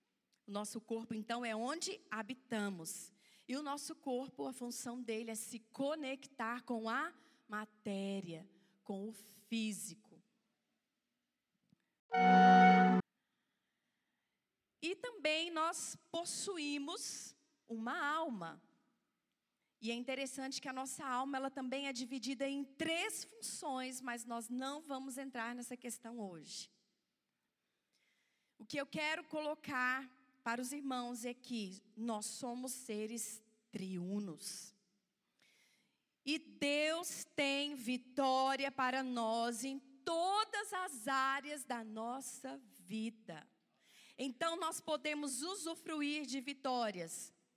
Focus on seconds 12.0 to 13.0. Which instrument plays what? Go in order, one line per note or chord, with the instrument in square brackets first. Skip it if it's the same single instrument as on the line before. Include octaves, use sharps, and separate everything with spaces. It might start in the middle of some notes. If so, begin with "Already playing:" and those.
[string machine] F#3 B3 A4 [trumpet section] A#4 F#5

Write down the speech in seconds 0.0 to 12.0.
O nosso corpo, então, é onde habitamos. E o nosso corpo, a função dele é se conectar com a matéria, com o físico.